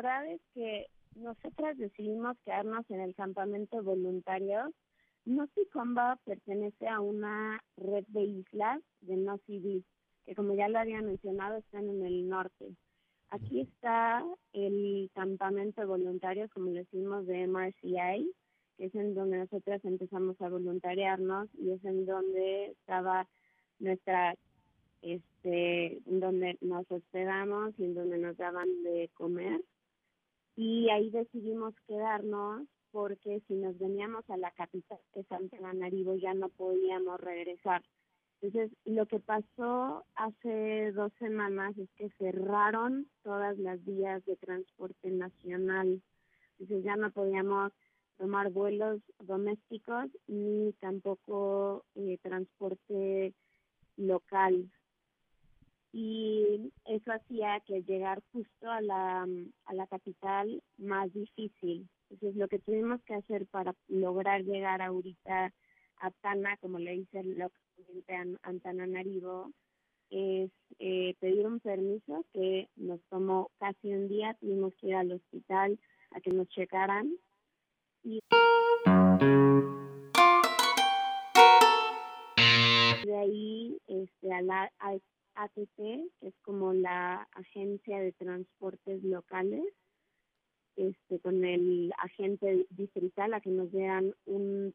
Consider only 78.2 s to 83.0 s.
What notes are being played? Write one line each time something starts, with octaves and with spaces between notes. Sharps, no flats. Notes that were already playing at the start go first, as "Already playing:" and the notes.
A#4
F#2
C#3
F4 D6
E5
B4 C#6
G5
F#4 A#4 B4
A4
A#2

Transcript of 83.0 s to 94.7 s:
de ahí este a la a- ATT, que es como la agencia de transportes locales, este, con el agente distrital a que nos dieran un